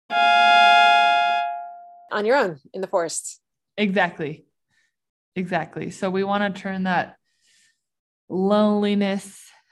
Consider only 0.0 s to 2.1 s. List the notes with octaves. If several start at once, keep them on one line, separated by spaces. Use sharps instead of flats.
F5 G#5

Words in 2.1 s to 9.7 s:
on your own in the forest. Exactly. Exactly. So we want to turn that loneliness